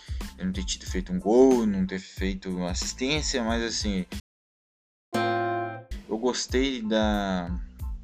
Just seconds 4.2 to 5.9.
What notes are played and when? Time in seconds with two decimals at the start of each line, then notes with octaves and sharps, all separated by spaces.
5.14 A2 C4 F4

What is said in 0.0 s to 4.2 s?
ele não ter tido feito um gol, não ter feito assistência, mas assim,